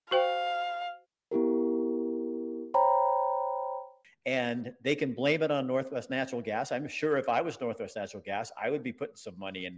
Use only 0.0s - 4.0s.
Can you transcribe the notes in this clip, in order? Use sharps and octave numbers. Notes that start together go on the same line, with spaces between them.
F#4 C5 F5 G5
B3 E4 G4 A#4
C5 C#5 G5 A#5 B5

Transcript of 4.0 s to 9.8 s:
and they can blame it on Northwest Natural Gas. I'm sure if I was Northwest Natural Gas, I would be putting some money in